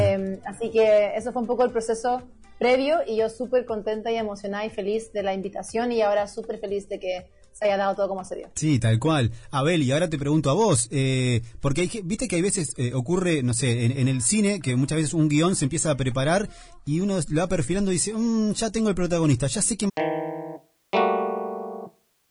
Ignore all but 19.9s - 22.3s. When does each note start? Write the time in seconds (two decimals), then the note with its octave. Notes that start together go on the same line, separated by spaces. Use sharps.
19.97 D#3 E3
20.93 G3 A3 A#3 F#4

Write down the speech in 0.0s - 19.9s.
Eh, así que eso fue un poco el proceso previo y yo súper contenta y emocionada y feliz de la invitación y ahora súper feliz de que se haya dado todo como se dio. Sí, tal cual. Abel, y ahora te pregunto a vos, eh, porque hay, viste que hay veces eh, ocurre, no sé, en, en el cine, que muchas veces un guion se empieza a preparar y uno lo va perfilando y dice, "Mm, ya tengo el protagonista, ya sé quién